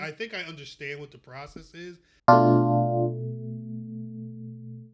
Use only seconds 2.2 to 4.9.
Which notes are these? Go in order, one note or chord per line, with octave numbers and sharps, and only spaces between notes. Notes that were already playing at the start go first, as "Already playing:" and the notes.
B2 A3 D4 F4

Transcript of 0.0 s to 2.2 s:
I, I think I understand what the process is,